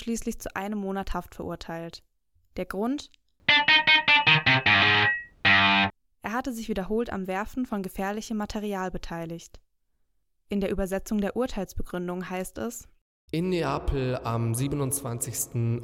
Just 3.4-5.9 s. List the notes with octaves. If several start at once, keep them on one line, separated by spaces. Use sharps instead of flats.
D4
D#4
D#4
D4
D#3
C3
G#2
G2
G#2
G2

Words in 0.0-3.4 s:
schließlich zu einem Monat Haft verurteilt. Der Grund?